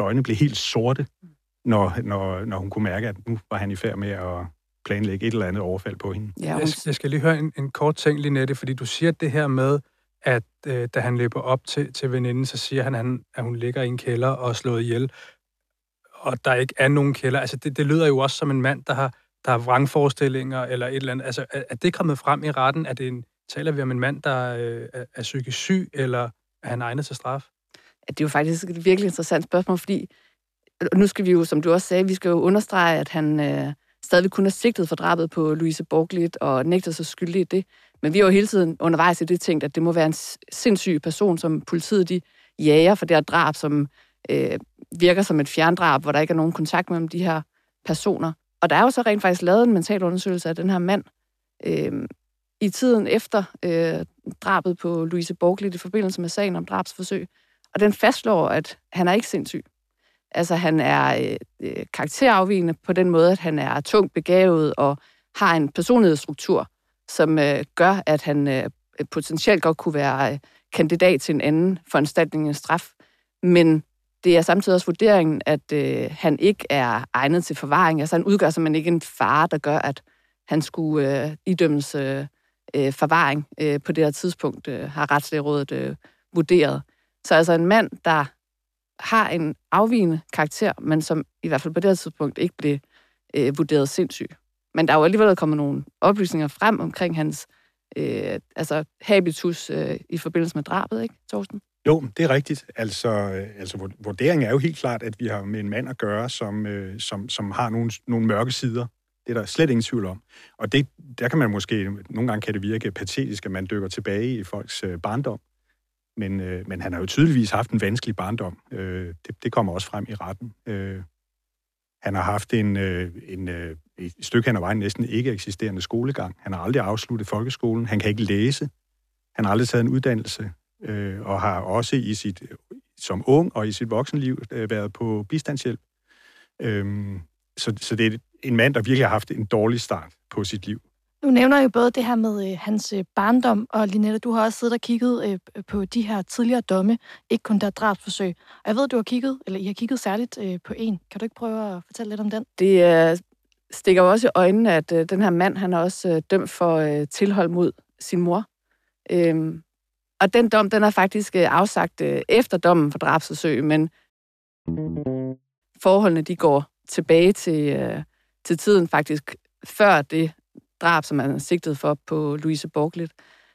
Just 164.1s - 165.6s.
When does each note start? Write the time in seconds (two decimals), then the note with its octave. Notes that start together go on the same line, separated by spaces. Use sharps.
164.68 E2
164.77 D#3
164.87 E2
164.96 D3
165.06 C3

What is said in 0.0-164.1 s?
øjne blev helt sorte, når, når, når hun kunne mærke, at nu var han i færd med at planlægge et eller andet overfald på hende. Ja, hun... jeg, jeg skal lige høre en, en kort ting, Linette, fordi du siger det her med, at øh, da han løber op til, til veninden, så siger han, at, han, at hun ligger i en kælder og er slået ihjel. og der ikke er nogen kælder. Altså, det, det lyder jo også som en mand, der har, der har vrangforestillinger eller et eller andet. Altså, er, er det kommet frem i retten? Er det en, taler vi om en mand, der øh, er, er psykisk syg, eller er han egnet til straf? Det er jo faktisk et virkelig interessant spørgsmål, fordi nu skal vi jo, som du også sagde, vi skal jo understrege, at han øh, stadig kun er sigtet for drabet på Louise Borglit og nægter sig skyldig i det. Men vi har jo hele tiden undervejs i det tænkt, at det må være en sindssyg person, som politiet de jager for det her drab, som øh, virker som et fjerndrab, hvor der ikke er nogen kontakt mellem de her personer. Og der er jo så rent faktisk lavet en mental undersøgelse af den her mand øh, i tiden efter øh, drabet på Louise Borglit i forbindelse med sagen om drabsforsøg. Og den fastslår, at han er ikke sindssyg. Altså han er øh, øh, karakterafvigende på den måde, at han er tungt begavet og har en personlighedsstruktur, som øh, gør, at han øh, potentielt godt kunne være øh, kandidat til en anden foranstaltning end straf. Men det er samtidig også vurderingen, at øh, han ikke er egnet til forvaring. Altså han udgør simpelthen ikke en fare, der gør, at han skulle øh, idømmes øh, øh, forvaring øh, på det her tidspunkt, øh, har retslægerådet øh, vurderet. Så altså en mand, der har en afvigende karakter, men som i hvert fald på det her tidspunkt ikke blev øh, vurderet sindssyg. Men der er jo alligevel kommet nogle oplysninger frem omkring hans øh, altså habitus øh, i forbindelse med drabet, ikke, Thorsten? Jo, det er rigtigt. Altså, øh, altså vurderingen er jo helt klart, at vi har med en mand at gøre, som, øh, som, som har nogle, nogle mørke sider. Det er der slet ingen tvivl om. Og det, der kan man måske, nogle gange kan det virke patetisk, at man dykker tilbage i folks øh, barndom. Men, øh, men han har jo tydeligvis haft en vanskelig barndom. Øh, det, det kommer også frem i retten. Øh, han har haft en, øh, en, øh, et stykke hen ad vejen næsten ikke eksisterende skolegang. Han har aldrig afsluttet folkeskolen. Han kan ikke læse. Han har aldrig taget en uddannelse. Øh, og har også i sit, som ung og i sit voksenliv øh, været på bistandshjælp. Øh, så, så det er en mand, der virkelig har haft en dårlig start på sit liv. Nu nævner jo både det her med øh, hans øh, barndom, og Linette, du har også siddet og kigget øh, på de her tidligere domme, ikke kun der drabsforsøg. Og jeg ved, du har kigget, eller I har kigget særligt øh, på en. Kan du ikke prøve at fortælle lidt om den? Det øh, stikker jo også i øjnene, at øh, den her mand, han er også øh, dømt for øh, tilhold mod sin mor. Øhm, og den dom, den er faktisk øh, afsagt øh, efter dommen for drabsforsøg, men